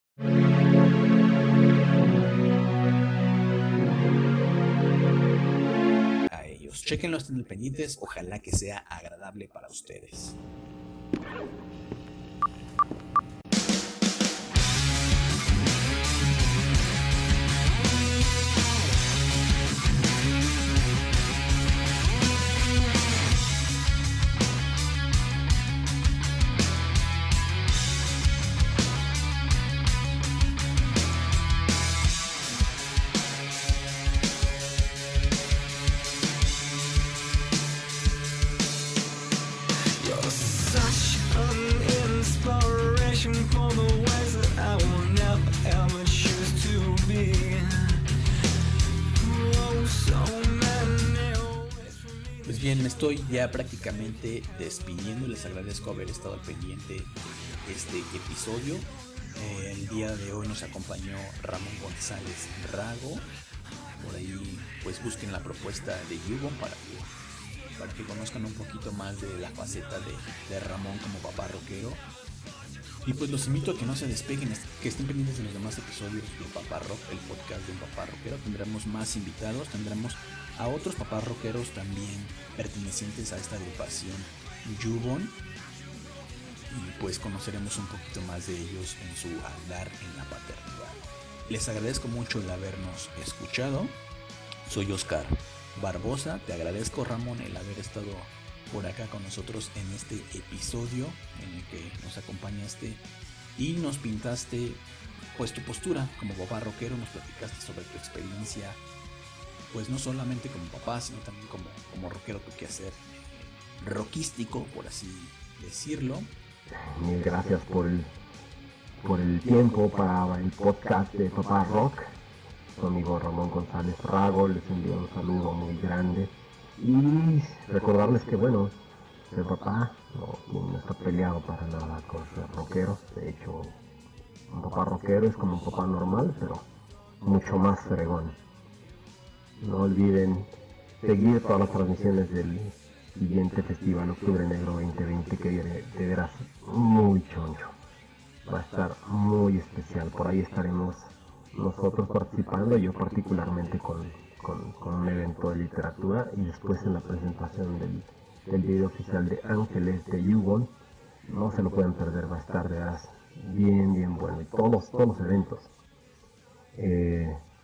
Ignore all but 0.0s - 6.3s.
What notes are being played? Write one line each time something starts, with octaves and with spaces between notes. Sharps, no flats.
C#3 F3 A3 C#4
B2 F#3 B3
C#3 F3 A#3
A3 C#4 F4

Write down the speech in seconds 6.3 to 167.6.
a ellos. Chequenlo, estén pendientes, ojalá que sea agradable para ustedes. Pues bien, me estoy ya prácticamente despidiendo. Les agradezco haber estado al pendiente de este episodio. Eh, el día de hoy nos acompañó Ramón González Rago. Por ahí, pues busquen la propuesta de Yugon para que, para que conozcan un poquito más de la faceta de, Ramón como papá rockero y pues los invito a que no se despeguen, que estén pendientes de los demás episodios de Papá Rock, el podcast de un papá rockero. Tendremos más invitados, tendremos a otros papás rockeros también pertenecientes a esta agrupación Yubon. Y pues conoceremos un poquito más de ellos en su andar en la paternidad. Les agradezco mucho el habernos escuchado. Soy Oscar Barbosa. Te agradezco Ramón el haber estado por acá con nosotros en este episodio en el que nos acompañaste y nos pintaste pues tu postura como papá rockero, nos platicaste sobre tu experiencia, pues no solamente como papá, sino también como, como rockero, tu quehacer rockístico, por así decirlo. Mil gracias por el, por el tiempo para el podcast de Papá Rock. Su amigo Ramón González Rago les envío un saludo muy grande y recordarles que, bueno, el papá no, está peleado para nada con ser rockero. De hecho, un papá rockero es como un papá normal, pero mucho más fregón. No olviden seguir todas las transmisiones del siguiente festival Octubre Negro 2020 que de veras muy choncho. Va a estar muy especial. Por ahí estaremos nosotros participando, yo particularmente con con, un evento de literatura y después en la presentación del, del video oficial de Ángeles de Yugon. No se lo pueden perder, va a estar de bien, bien bueno. Y todos, todos los eventos. Eh,